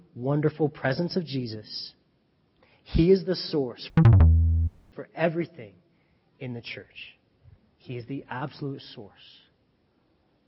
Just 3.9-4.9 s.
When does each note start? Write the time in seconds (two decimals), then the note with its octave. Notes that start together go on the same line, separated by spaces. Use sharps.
3.97 E3
4.05 A#2
4.12 G2
4.20 E2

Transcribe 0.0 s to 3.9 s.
wonderful presence of Jesus. He is the source